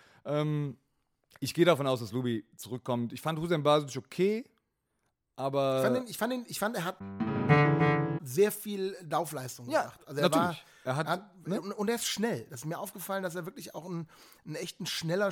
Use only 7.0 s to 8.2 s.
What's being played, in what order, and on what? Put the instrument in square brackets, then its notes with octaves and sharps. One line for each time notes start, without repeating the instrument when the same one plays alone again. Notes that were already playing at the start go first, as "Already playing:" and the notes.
Already playing: [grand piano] G2
A2
C#3
G2 B2
[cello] D3
[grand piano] C#3 E3
[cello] D3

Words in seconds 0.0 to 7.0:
Ähm, ich gehe davon aus, dass Lubi zurückkommt. Ich fand Hussein Basic okay, aber Ich fand, ihn, ich, fand ihn, ich fand, er hat